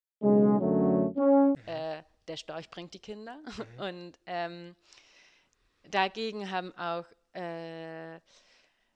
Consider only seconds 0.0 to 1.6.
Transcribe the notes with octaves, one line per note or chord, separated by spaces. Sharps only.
B1 C#3 G#3
F#2 D3 F#3 A3 C#4
C#4